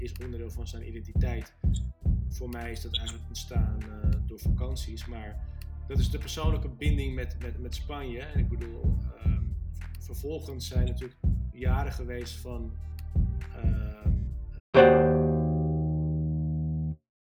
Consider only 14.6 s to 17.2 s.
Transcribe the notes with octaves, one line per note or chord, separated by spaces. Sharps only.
D#2 F#4 G4 C5 D5 F#5